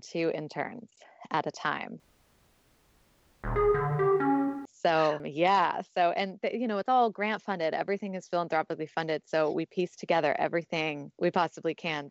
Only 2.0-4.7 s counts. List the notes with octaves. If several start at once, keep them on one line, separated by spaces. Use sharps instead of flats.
D#1
G#4
D3
G4
C#4